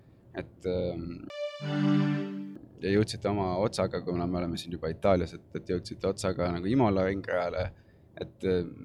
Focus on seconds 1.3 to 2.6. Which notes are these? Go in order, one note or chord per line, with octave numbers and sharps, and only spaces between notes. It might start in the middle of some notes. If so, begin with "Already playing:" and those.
Already playing: D5
D3 G3 D4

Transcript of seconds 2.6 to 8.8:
ja jõudsite oma otsaga, kuna me oleme siin juba Itaalias, et, et jõudsite otsaga nagu Imola ringrajale. et äh,